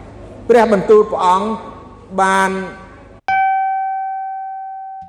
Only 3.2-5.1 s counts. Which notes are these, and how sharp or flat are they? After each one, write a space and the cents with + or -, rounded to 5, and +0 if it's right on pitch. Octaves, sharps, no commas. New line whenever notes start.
G5 -30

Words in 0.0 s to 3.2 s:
ព្រះបន្ទូលព្រះអង្គបាន